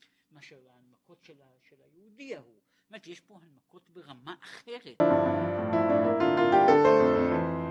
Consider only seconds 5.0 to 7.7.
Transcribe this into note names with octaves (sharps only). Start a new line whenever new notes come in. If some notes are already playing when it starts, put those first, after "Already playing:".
Already playing: D3 F3 D4 E4
G2
G2
F3
A2
F3 E4
A2 D4
A#3 E4
D3 F4
A#3 F4
G3 G4
D3 A4
A3 C5
F2
F2
E3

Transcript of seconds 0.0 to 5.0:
מאשר להנמקות של, ה, של היהודי ההוא. זאת אומרת, יש פה הנמקות ברמה אחרת.